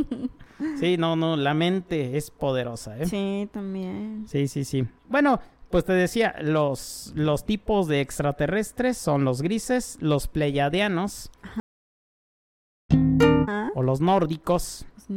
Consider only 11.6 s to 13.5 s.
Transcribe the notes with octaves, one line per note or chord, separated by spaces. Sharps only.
D1 D#3 C4
D4 A#4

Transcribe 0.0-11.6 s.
sí, no, no, la mente es poderosa, ¿eh? Sí, también. Sí, sí, sí. Bueno, pues te decía, los, los tipos de extraterrestres son los grises, los pleiadianos